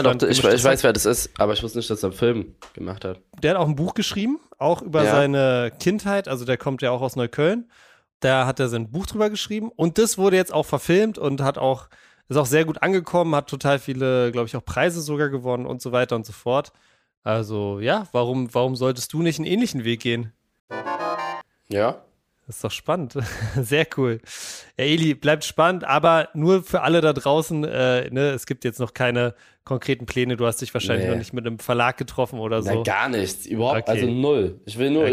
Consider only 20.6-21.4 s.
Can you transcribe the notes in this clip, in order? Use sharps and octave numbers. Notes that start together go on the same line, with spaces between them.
A2 C3 B4 D5
D4 F4 C#5
E3 F4 D#5 G#5
D5 G5 A#5 C6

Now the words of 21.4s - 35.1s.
Ja, das ist doch spannend. Sehr cool. Ja, Eli, bleibt spannend, aber nur für alle da draußen, äh, ne, es gibt jetzt noch keine konkreten Pläne. Du hast dich wahrscheinlich nee. noch nicht mit einem Verlag getroffen oder so. Nein, gar nichts. Überhaupt, okay. also null. Ich will nur, okay.